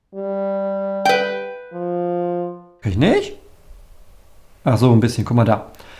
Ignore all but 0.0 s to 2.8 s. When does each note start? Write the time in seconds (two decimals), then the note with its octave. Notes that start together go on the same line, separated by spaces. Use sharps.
0.15 G3
1.05 B4 G5
1.73 F3